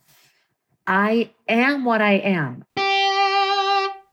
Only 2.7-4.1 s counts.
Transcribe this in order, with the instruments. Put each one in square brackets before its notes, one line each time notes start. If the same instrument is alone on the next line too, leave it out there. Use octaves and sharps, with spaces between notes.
[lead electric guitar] G4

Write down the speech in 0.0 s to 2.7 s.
I am what I am.